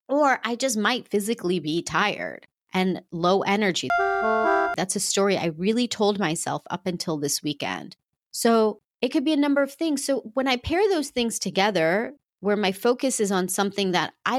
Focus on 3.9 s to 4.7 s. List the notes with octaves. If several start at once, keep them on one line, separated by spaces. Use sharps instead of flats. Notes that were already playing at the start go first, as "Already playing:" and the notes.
Already playing: F5
G4
A3
E4 G4